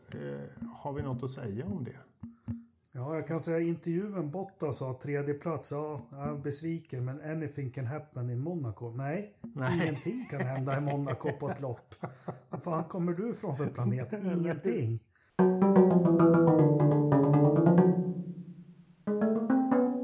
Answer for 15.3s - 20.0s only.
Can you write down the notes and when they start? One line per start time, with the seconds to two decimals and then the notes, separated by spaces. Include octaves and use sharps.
15.39 F#3
15.62 G3
15.76 F#3
15.91 F3
16.05 E3
16.19 E3
16.34 E3
16.47 D#3
16.59 D3
16.80 D3
16.91 D3
17.12 C#3
17.23 D3
17.34 D3
17.45 D#3
17.56 E3
17.66 F3
17.78 F#3
19.07 G#3
19.21 A3
19.36 A#3
19.50 C4
19.71 B3 C#4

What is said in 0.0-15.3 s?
eh, har vi något att säga om det? Ja, jag kan säga intervjun Bottas sa tredje plats. Ja, jag är besviken, men anything can happen in Monaco. Nej, Nej. ingenting kan hända i Monaco på ett lopp. Vad fan kommer du ifrån för planet? Ingenting.